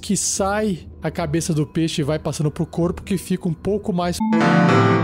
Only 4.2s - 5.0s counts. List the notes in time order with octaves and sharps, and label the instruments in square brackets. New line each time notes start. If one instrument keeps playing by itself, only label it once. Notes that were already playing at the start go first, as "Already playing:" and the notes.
Already playing: [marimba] A3
[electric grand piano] E3
[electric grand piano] B2 D3 [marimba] F3
[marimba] A2 [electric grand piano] C3 E3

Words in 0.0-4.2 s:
que sai a cabeça do peixe vai passando pro corpo que fica um pouco mais